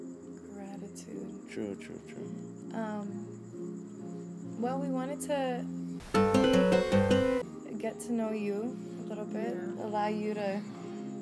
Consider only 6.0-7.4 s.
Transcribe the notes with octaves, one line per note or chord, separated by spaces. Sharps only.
G2 A4
C4
B4
F#3
F#4 C5
G2 C5
C4 B4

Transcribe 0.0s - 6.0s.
Gratitude. True, true, true. Um, well, we wanted to